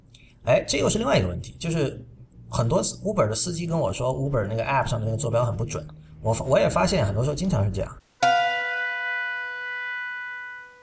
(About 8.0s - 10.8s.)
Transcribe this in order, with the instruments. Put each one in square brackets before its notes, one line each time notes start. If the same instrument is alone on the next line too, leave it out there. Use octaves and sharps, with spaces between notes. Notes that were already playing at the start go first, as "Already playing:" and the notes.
[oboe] B4 [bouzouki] F5